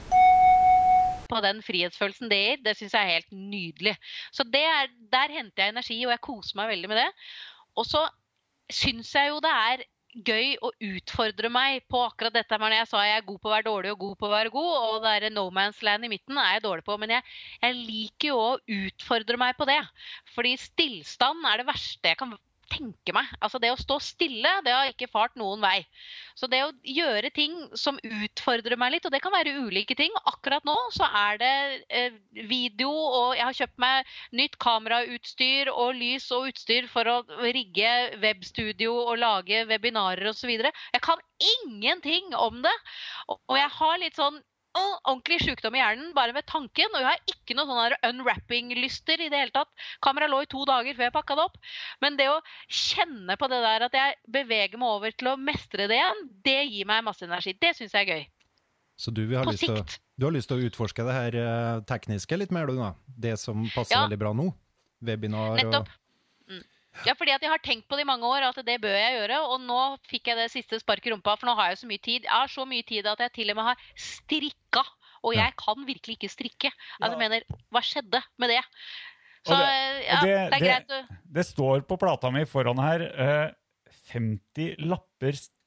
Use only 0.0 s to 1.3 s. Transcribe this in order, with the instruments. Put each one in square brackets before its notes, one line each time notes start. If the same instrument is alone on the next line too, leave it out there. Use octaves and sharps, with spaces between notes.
[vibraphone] F#5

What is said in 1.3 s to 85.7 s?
på den frihetsfølelsen det gir, det syns jeg er helt nydelig. Så er, der henter jeg energi, og jeg koser meg veldig med det. Og så syns jeg jo det er gøy å utfordre meg på akkurat dette. Men jeg sa jeg er god på å være dårlig og god på å være god, og det er no man's land i midten er jeg dårlig på. Men jeg, jeg liker jo å utfordre meg på det. Fordi stillstand er det verste jeg kan tenke meg. Altså det å stå stille, det har ikke fart noen vei. Så det å gjøre ting som utfordrer meg litt, og det kan være ulike ting. Akkurat nå så er det eh, video, og jeg har kjøpt meg nytt kamerautstyr og lys og utstyr for å rigge webstudio og lage webinarer osv. Jeg kan ingenting om det. Og jeg har litt sånn ordentlig sykdom i hjernen bare med tanken. Og jeg har ikke noe sånn her unwrapping-lyster i det hele tatt. Kameraet lå i to dager før jeg pakka det opp. Men det å kjenne på det der at jeg beveger meg over til å mestre det igjen, det gir meg masse energi. Det syns jeg er gøy. Så du, har lyst å- du har lyst til å utforske det her eh, tekniske litt mer, du da? Det som passer Ja. veldig bra nå? Webinar Nettopp. og Mm. Ja, fordi at jeg har tenkt på det i mange år, at det bør jeg gjøre. Og nå fikk jeg det siste sparket i rumpa, for nå har jeg jo så mye tid. Jeg har så mye tid at jeg til og med har strikka. Og jeg kan virkelig ikke strikke. Altså, jeg mener, hva skjedde med det? Så det- ja, det, det, er greit Det, det står på plata mi foran her. uh, 50 lapper